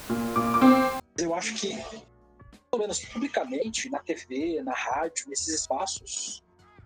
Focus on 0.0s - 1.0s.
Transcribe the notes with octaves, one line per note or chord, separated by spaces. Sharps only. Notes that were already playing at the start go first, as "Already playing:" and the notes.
A#2
A#2 D6
D6
C4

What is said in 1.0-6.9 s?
Eu acho que, pelo menos publicamente, na TV, na rádio, nesses espaços